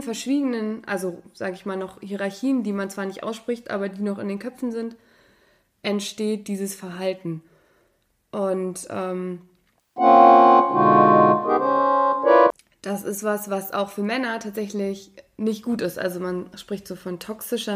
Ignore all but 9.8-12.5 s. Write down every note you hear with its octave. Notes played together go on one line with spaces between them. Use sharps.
A#3 C4 C#4 F4 F#5
B2 D3 G#3 D#4 F4 F#4
B3 D#4 G4 G#4 A#4
C#4 C5
E4 F4 A#4 B4 C#5 D5